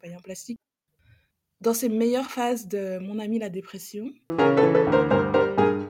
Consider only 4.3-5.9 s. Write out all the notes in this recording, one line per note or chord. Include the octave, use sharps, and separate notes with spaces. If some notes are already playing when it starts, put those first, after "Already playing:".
Already playing: E3
C#3 G#4 A#4
A4 B4
E3
A4 B4
D2
A#4 C5
G2 A#4 C5
G3 A#4 C5
G2 G#4 A#4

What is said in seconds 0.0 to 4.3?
pailles en plastique. Dans ces meilleures phases de mon ami la dépression,